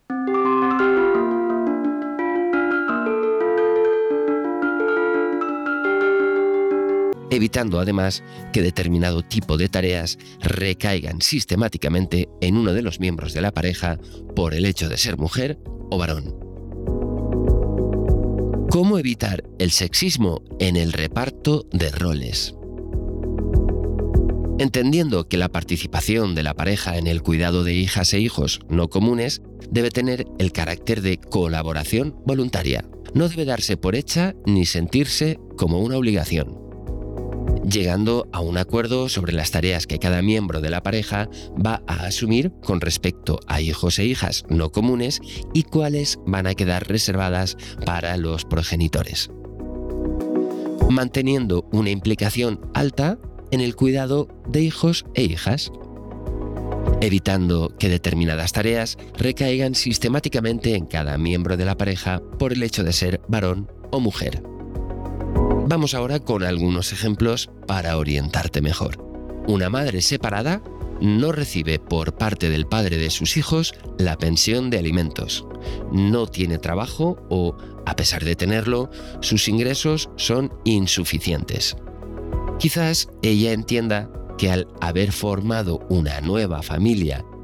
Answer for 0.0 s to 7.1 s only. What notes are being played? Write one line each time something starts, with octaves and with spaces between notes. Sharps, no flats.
C4
G4
D6
C4 C6
C4
E6
G4 F6
F4
A#3
F4
A#3
D4
D4
D4
F4
F4
D4 F6
D4 F6
A#3 E6
A4
A4
F4
A4 G6
A4
G6
A4
D4
D4
F4
D4 F6
A4
F6
F4
D4
D4
E6
D4
D4 F6
G4 F6
G4 F6
D4
G4
G4
D4
G4